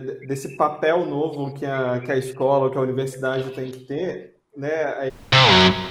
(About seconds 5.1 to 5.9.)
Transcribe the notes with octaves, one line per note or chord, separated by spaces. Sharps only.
C3
F#2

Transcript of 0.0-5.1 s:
desse papel novo que a, que a escola, que a universidade tem que ter, né,